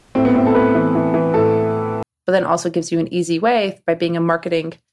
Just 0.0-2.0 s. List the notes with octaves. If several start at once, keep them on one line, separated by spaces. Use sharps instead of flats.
A2 C4
B3
A2 C4
A4
A2 B4
E3
E3
E3
A2 A4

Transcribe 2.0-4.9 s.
but then also gives you an easy way by being a marketing